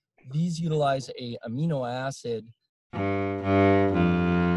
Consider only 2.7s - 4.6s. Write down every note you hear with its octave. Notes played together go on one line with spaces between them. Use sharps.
G2
G2
F2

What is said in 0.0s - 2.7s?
These utilize a amino acid